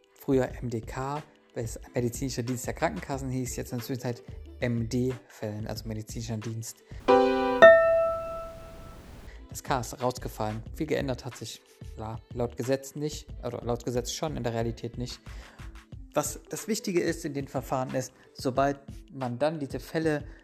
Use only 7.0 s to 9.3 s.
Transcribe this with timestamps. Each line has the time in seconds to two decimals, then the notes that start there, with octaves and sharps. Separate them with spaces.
7.08 C4 G4 B4
7.62 E5 E6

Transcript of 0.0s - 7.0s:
früher MDK, es medizinischer Dienst der Krankenkassen hieß, jetzt in der Zwischenzeit MD-Fällen, also medizinischer Dienst